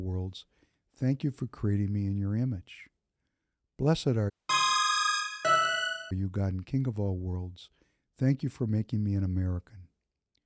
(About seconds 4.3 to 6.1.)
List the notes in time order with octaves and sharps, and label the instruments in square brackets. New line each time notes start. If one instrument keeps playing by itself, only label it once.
[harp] C6 [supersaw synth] D#6 G#6
[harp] E5 [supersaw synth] F#6